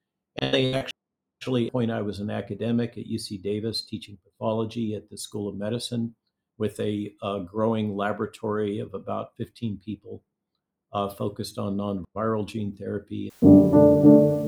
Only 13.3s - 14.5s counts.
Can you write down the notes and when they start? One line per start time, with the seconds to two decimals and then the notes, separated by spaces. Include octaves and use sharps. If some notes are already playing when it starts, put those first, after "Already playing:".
13.42 F#2 D3 G3
13.73 D3 A3 D4
14.03 D3 A3 D4